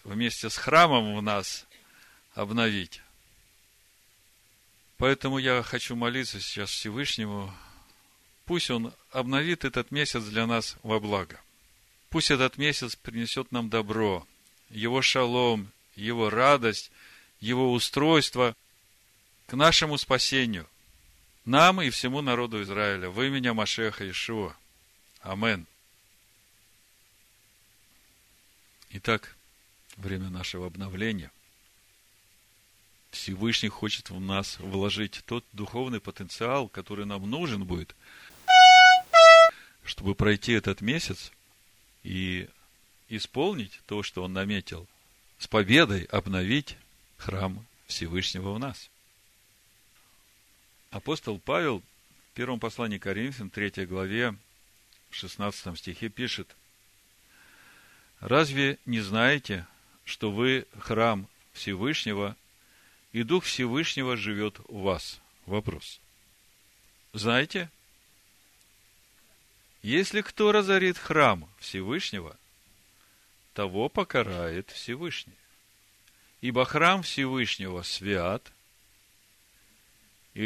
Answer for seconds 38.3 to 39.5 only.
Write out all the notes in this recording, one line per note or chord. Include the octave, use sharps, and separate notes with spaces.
F#5
E5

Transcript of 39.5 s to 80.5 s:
чтобы пройти этот месяц и исполнить то, что Он наметил, с победой обновить храм Всевышнего в нас. Апостол Павел в первом послании Коринфян, 3 главе, в 16 стихе пишет, «Разве не знаете, что вы храм Всевышнего, и Дух Всевышнего живет в вас?» Вопрос. Знаете? Если кто разорит храм Всевышнего, того покарает Всевышний. Ибо храм Всевышнего свят, и